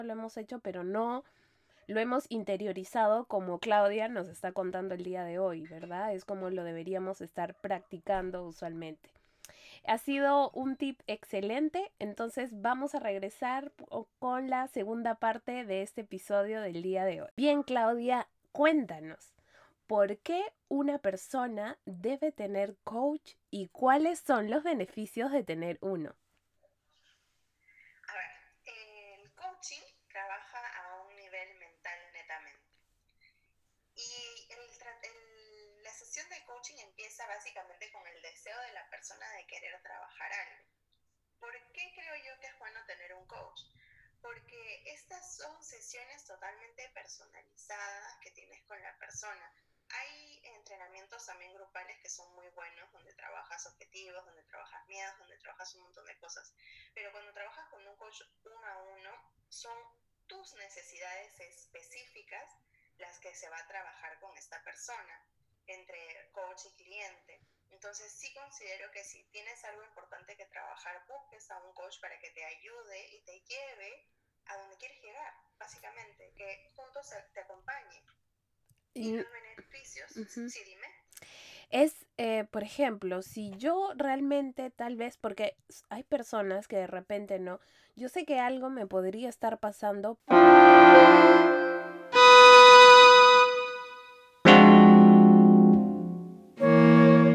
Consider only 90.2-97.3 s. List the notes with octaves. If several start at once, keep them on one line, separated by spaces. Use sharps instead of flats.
F3 D4 E4 G5
C5
B4 D#6
F3 G#3 C4 D4 F4 F#4
E3 A#3 C#5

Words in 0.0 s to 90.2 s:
lo hemos hecho, pero no lo hemos interiorizado como Claudia nos está contando el día de hoy, ¿verdad? Es como lo deberíamos estar practicando usualmente. Ha sido un tip excelente, entonces vamos a regresar con la segunda parte de este episodio del día de hoy. Bien, Claudia, cuéntanos, ¿por qué una persona debe tener coach y cuáles son los beneficios de tener uno? A ver, el coaching trabaja a un nivel mental netamente. Y el, el la sesión de coaching empieza básicamente con el deseo de la persona de querer trabajar algo. ¿Por qué creo yo que es bueno tener un coach? Porque estas son sesiones totalmente personalizadas que tienes con la persona. Hay entrenamientos también grupales que son muy buenos, donde trabajas objetivos, donde trabajas miedos, donde trabajas un montón de cosas. Pero cuando trabajas con un coach uno a uno, son tus necesidades específicas las que se va a trabajar con esta persona entre coach y cliente. Entonces sí considero que si tienes algo importante que trabajar, busques a un coach para que te ayude y te lleve a donde quieres llegar, básicamente, que juntos te acompañe. Y, los beneficios, sí, dime es, eh, por ejemplo, si yo realmente tal vez, porque hay personas que de repente no, yo sé que algo me podría estar pasando,